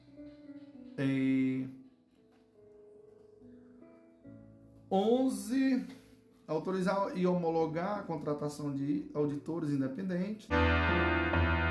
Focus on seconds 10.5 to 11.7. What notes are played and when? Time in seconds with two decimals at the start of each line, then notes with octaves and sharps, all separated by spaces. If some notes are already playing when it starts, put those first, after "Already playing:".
Already playing: E2 B3 D4
10.89 F3
11.33 E2